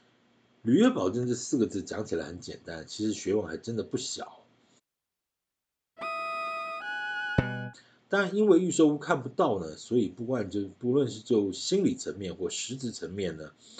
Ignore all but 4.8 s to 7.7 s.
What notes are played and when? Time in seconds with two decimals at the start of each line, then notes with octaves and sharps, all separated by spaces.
5.99 E5 D#6
6.83 G#5 F#6
7.38 B2 G3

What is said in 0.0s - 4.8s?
履约保证这四个字讲起来很简单，其实学问还真的不小。